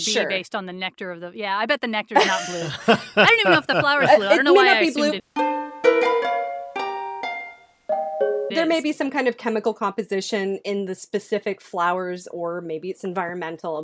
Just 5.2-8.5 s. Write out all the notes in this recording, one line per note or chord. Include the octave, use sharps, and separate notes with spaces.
D4 C5
E4 A#4 B4
A#4 F5 F#5 B5
C#5 F5
G4 A#5
F5
D#5 G5
G#4 C#5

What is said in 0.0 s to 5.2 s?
Sure. based on the nectar of the. Yeah, I bet the nectar's not blue. I don't even know if the flower's blue. I Uh, don't know may why not I assumed blue.